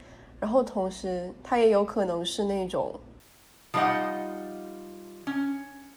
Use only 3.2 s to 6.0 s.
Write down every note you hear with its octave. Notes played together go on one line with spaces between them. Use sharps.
F3 G3 D#4 B4 D#5 F#5
C#4